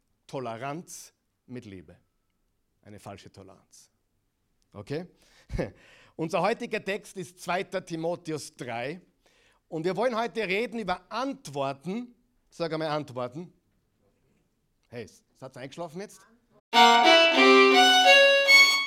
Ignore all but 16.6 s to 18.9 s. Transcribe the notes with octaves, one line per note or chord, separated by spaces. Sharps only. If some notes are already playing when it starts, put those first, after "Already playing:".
A#3 F#5
E4 F#4
C4 G4
F#5
C#5
C#6